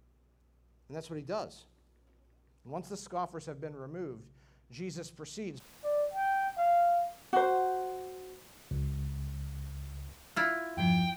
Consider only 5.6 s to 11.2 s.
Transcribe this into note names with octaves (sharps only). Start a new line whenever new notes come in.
D5
G5
F5
F#4 C5
C#2
E4 F4
E2 G2 F3 G5